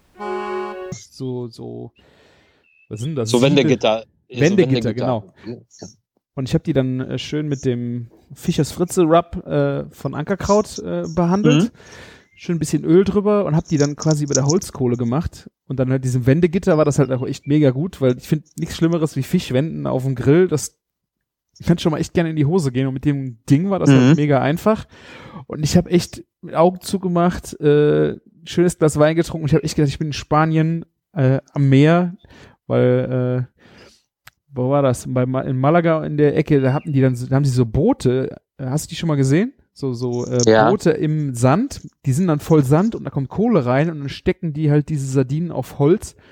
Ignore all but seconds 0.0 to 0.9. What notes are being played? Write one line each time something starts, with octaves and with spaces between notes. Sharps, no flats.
G#3 F#4 C#5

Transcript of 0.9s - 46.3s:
So, so, was sind das? So Siebe- Wendegitter. so Wendegitter, genau. Und ich habe die dann äh, schön mit dem Fischers Fritze Rub äh, von Ankerkraut äh, behandelt. Mhm. Schön ein bisschen Öl drüber und habe die dann quasi über der Holzkohle gemacht. Und dann halt diesem Wendegitter war das halt auch echt mega gut, weil ich finde nichts Schlimmeres wie Fischwenden auf dem Grill. Das kann schon mal echt gerne in die Hose gehen. Und mit dem Ding war das Mhm. halt mega einfach. Und ich habe echt mit Augen zugemacht, äh, schönes Glas Wein getrunken. Und ich habe echt gedacht, ich bin in Spanien äh, am Meer, weil äh, wo war das? Bei, in Malaga in der Ecke, da hatten die dann, so- da haben sie so Boote. Äh, Hast du die schon mal gesehen? So, so äh, Ja. Boote im Sand. Die sind dann voll Sand und da kommt Kohle rein und dann stecken die halt diese Sardinen auf Holz